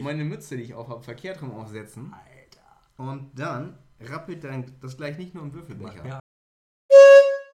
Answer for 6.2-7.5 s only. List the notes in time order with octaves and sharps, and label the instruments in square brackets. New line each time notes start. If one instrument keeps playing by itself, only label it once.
[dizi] C#5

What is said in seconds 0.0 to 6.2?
Meine Mütze, die ich auf habe, verkehrt rum aufsetzen. Alter. Und dann rappelt dein, das gleich nicht nur im Macht mir Würfelbecher.